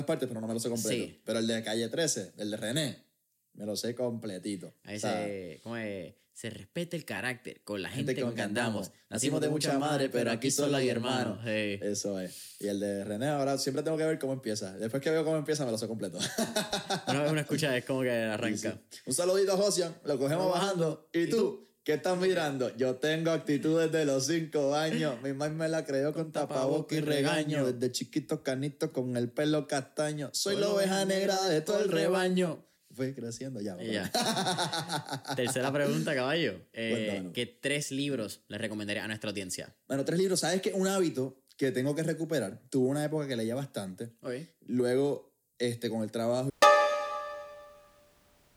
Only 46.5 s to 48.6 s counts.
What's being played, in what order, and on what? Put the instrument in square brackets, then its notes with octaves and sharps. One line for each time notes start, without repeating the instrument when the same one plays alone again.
[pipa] G#4 D5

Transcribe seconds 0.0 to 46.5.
partes, pero no me lo sé completo. Sí. Pero el de Calle 13, el de René, me lo sé completito. Ahí O sea, se, ¿cómo es? se respeta el carácter con la gente, gente con con que andamos. Nacimos de mucha madre, pero aquí son los hermanos. Hey. Eso es. Y el de René, ahora siempre tengo que ver cómo empieza. Después que veo cómo empieza, me lo sé completo. Una vez uno escucha es como que arranca. Sí. Un saludito a Josian, lo cogemos bajando. ¿Y tú? ¿Qué estás mirando? Yo tengo actitudes de los cinco años. Mi mamá me la creó con tapaboca y regaño. Desde chiquito canito con el pelo castaño. Soy la oveja negra de todo el rebaño. Fue creciendo ya. Tercera pregunta, caballo. Eh. ¿Qué tres libros le recomendaría a nuestra audiencia? Bueno, tres libros. ¿Sabes qué? Un hábito que tengo que recuperar. Tuve una época que leía bastante. Oye. Luego, este, con el trabajo